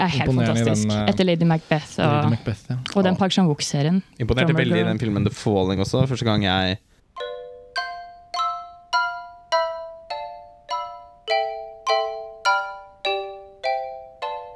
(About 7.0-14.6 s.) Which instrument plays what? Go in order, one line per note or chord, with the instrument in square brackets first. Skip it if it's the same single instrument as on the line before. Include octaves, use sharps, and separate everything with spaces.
[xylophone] B4 D5 F5 C6
F5 C6 G6
F5 C6 E6
F5 B5 F6
E5 B5 E6 G6
D5 F5 A5
D5 F5 B5 E6
A4 E5 G5
A4 E5 G5 C6
D5 G5 B5 F6
G4 D5 G5
C5 E5 G5
B4 D5 F5 A5 C6